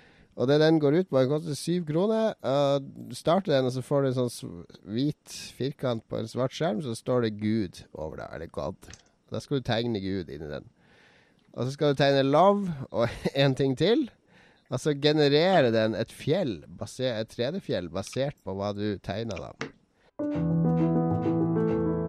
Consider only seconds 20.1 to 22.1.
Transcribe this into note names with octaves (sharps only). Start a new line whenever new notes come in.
D4
E2
E2
B3
E4
B3
A2
E3
E3
A3
E2
E4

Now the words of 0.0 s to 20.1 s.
og det den går ut på, den koster syv kroner. Uh, du starter den, og så får du en sånn hvit firkant på en svart skjerm, så står det Gud over deg, eller God. Da skal du tegne Gud inni den. Og så skal du tegne love og en ting til. Og så genererer den et fjell, et 3D-fjell, basert på hva du tegna, da.